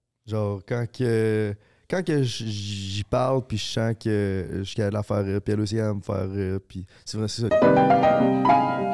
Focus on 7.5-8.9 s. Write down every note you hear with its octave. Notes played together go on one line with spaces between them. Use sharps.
D#5
C3 D#3 G3 B4 D5
G5
F5
D#5 G5
C3 G3
B5
F5 G#5
G3